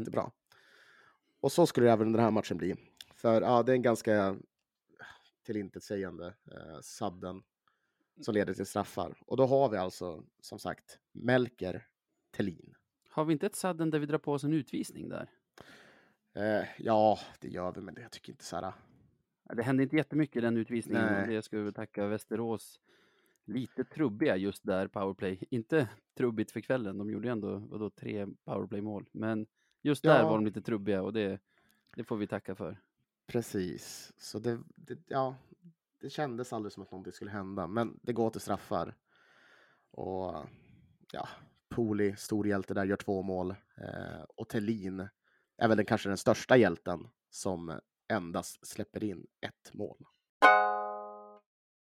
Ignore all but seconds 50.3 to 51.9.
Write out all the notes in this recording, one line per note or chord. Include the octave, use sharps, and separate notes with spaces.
G#3 C5 D#5 F#5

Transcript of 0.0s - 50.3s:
jättebra. Och så skulle det även den här matchen bli. För ja, det är en ganska tillintetsägande eh, sadden som leder till straffar. Och då har vi alltså, som sagt, Melker Tellin. Har vi inte ett sudden där vi drar på oss en utvisning där? Eh, ja, det gör vi, men det, jag tycker inte så här. Det hände inte jättemycket i den utvisningen Nej. vi väl tacka Västerås. Lite trubbiga just där powerplay. Inte trubbigt för kvällen, de gjorde ändå vadå, tre powerplay-mål. Men just där Ja. var de lite trubbiga och det, det får vi tacka för. Precis, så det, det, ja, det kändes aldrig som att någonting skulle hända, men det går till straffar. Och ja, Poli, stor hjälte där, gör två mål. Eh, och Tellin är väl den, kanske den största hjälten som endast släpper in ett mål.